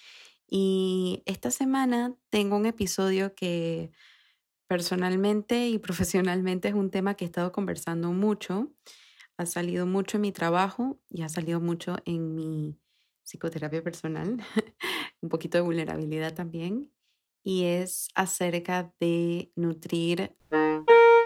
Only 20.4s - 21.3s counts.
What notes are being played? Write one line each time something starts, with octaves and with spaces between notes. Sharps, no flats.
D#3
A#4